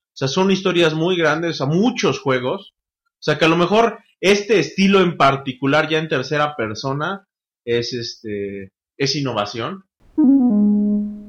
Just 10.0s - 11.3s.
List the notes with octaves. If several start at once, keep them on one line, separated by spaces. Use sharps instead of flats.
D#4
B3
C#4
B3
G#3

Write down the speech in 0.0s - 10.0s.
sea, son historias muy grandes, o sea, muchos juegos. O sea, que a lo mejor este estilo en particular, ya en tercera persona, es este, es innovación.